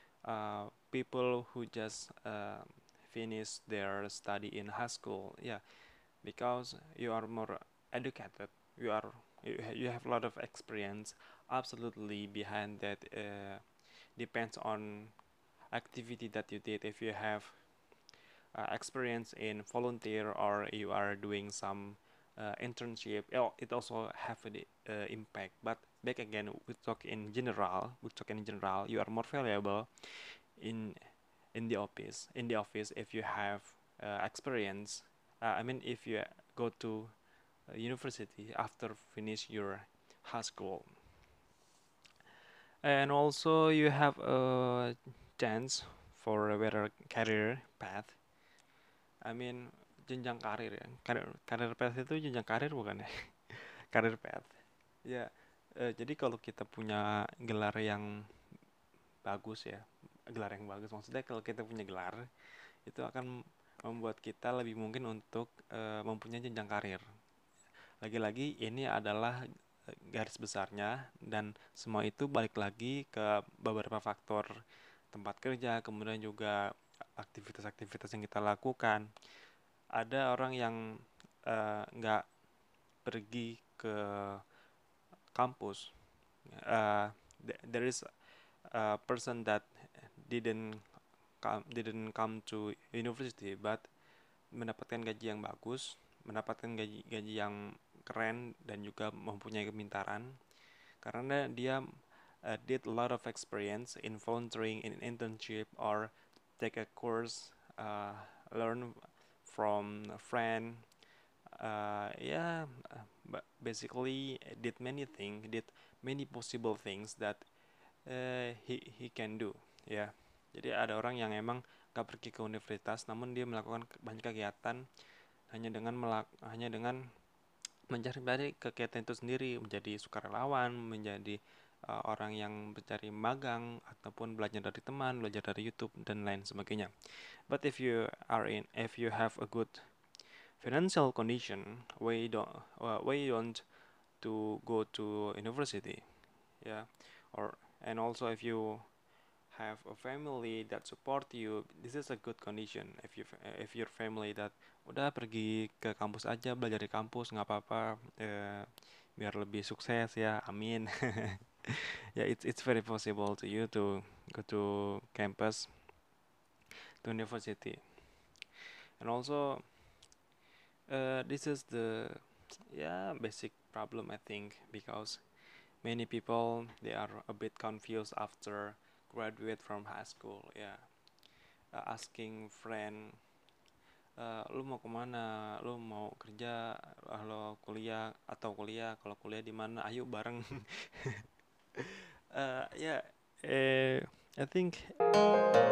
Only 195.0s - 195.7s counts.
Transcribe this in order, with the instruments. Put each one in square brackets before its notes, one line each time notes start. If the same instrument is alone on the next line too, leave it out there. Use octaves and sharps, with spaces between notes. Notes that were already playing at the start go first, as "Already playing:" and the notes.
Already playing: [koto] F3 [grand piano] G#4 A#4
[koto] G#3
[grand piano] C5
[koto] A#2 [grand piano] C#5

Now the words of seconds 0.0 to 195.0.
uh, people who just uh, finish their study in high school. Yeah because you are more educated you are you, have a lot of experience absolutely behind that uh, depends on activity that you did. If you have uh, experience in volunteer or you are doing some uh, internship it also have an uh, impact. But back again we talk in general we talk in general you are more valuable in in the office in the office if you have uh, experience. Uh, i mean if you go to university after finish your high school. And also you have a chance for a better career path. I mean jenjang karir ya. Karir karir path itu jenjang karir bukan ya? Karir path. Ya uh, jadi kalau kita punya gelar yang bagus ya gelar yang bagus maksudnya kalau kita punya gelar itu akan membuat kita lebih mungkin untuk uh, mempunyai jenjang karir lagi-lagi ini adalah garis besarnya dan semua itu balik lagi ke beberapa faktor tempat kerja kemudian juga aktivitas-aktivitas yang kita lakukan. Ada orang yang nggak uh, pergi ke kampus. Uh, there is a person that didn't come didn't come to university but mendapatkan gaji yang bagus mendapatkan gaji gaji yang keren dan juga mempunyai kepintaran karena dia uh, did a lot of experience in volunteering in internship or take a course uh, learn from a friend uh, yeah but basically did many things did many possible things that uh, he he can do ya yeah. jadi ada orang yang emang gak pergi ke universitas namun dia melakukan banyak kegiatan hanya dengan melak hanya dengan mencari kegiatan itu sendiri menjadi sukarelawan menjadi uh, orang yang mencari magang ataupun belajar dari teman belajar dari YouTube dan lain sebagainya. But if you are in if you have a good financial condition you don't uh, you don't to go to university? Yeah. Or and also if you have a family that support you this is a good condition. If you if your family that udah pergi ke kampus aja belajar di kampus nggak apa-apa uh, biar lebih sukses ya amin. Yeah it's it's very possible to you to go to campus to university. And also uh, this is the yeah basic problem I think because many people they are a bit confused after graduate from high school ya. Yeah. uh, asking friend uh, lu mau ke mana? Lu mau kerja? Uh, lo kuliah? Atau kuliah? Kalau kuliah di mana? Ayo bareng. Uh, yeah uh, I think